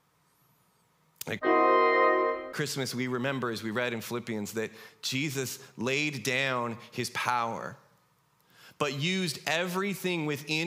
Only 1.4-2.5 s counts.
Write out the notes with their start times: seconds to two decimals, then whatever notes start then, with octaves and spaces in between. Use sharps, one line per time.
1.43 C4 E4 F#4 A#4 C5 D#5 C6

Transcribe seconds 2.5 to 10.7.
Christmas, we remember, as we read in Philippians, that Jesus laid down his power but used everything within